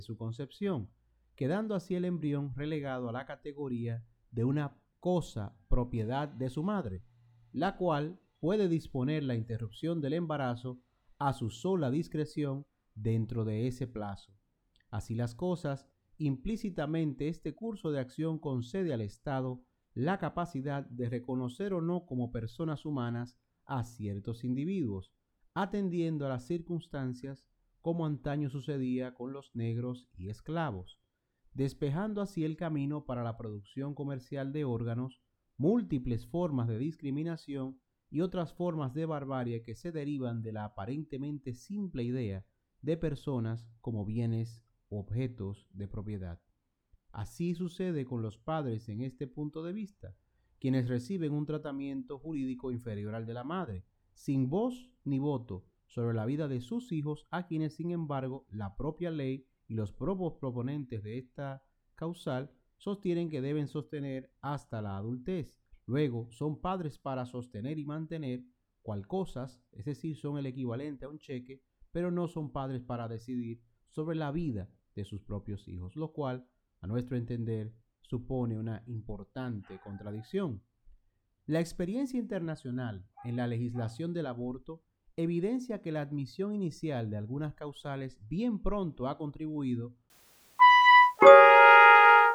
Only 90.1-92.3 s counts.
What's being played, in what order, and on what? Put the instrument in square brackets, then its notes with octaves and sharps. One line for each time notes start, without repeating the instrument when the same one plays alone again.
[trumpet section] B5
[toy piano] G4 C#5 D#6 [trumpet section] G#4 A#4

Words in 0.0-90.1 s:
su concepción, quedando así el embrión relegado a la categoría de una cosa propiedad de su madre, la cual puede disponer la interrupción del embarazo a su sola discreción dentro de ese plazo. Así las cosas, implícitamente este curso de acción concede al Estado la capacidad de reconocer o no como personas humanas a ciertos individuos, atendiendo a las circunstancias como antaño sucedía con los negros y esclavos, despejando así el camino para la producción comercial de órganos, múltiples formas de discriminación y otras formas de barbarie que se derivan de la aparentemente simple idea de personas como bienes objetos de propiedad. Así sucede con los padres en este punto de vista, quienes reciben un tratamiento jurídico inferior al de la madre, sin voz ni voto sobre la vida de sus hijos, a quienes, sin embargo, la propia ley y los propios proponentes de esta causal sostienen que deben sostener hasta la adultez. Luego, son padres para sostener y mantener cual cosas, es decir, son el equivalente a un cheque, pero no son padres para decidir sobre la vida de sus propios hijos, lo cual, a nuestro entender, supone una importante contradicción. La experiencia internacional en la legislación del aborto evidencia que la admisión inicial de algunas causales bien pronto ha contribuido